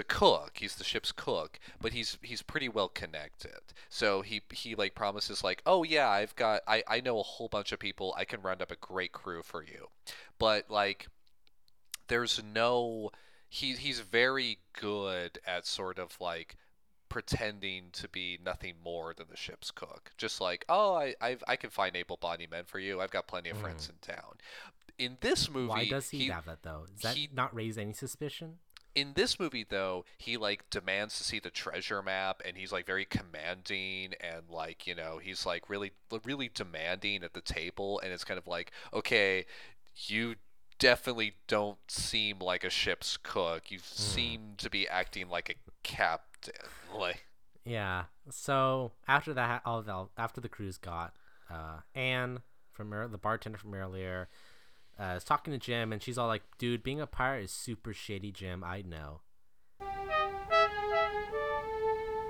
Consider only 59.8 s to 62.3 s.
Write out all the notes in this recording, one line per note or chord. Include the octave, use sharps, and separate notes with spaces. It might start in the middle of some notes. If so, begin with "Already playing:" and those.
Already playing: G4
D#5
G#4 E5
E5
A4 D5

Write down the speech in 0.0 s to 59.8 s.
a cook. He's the ship's cook, but he's he's pretty well connected. So he he like promises like, oh yeah, I've got I I know a whole bunch of people. I can round up a great crew for you, but like there's no he he's very good at sort of like pretending to be nothing more than the ship's cook. Just like, oh, I I've, I can find able-bodied men for you. I've got plenty of friends mm. in town. In this movie, Why does he, have that though? Does that he- not raise any suspicion? in this movie though he like demands to see the treasure map and he's like very commanding and like you know he's like really really demanding at the table and it's kind of like okay you definitely don't seem like a ship's cook you seem to be acting like a captain like Yeah. So after that, all the after the cruise got uh, Anne from the bartender from earlier uh, is talking to Jim, and she's all like, "Dude, being a pirate is super shady, Jim. I know."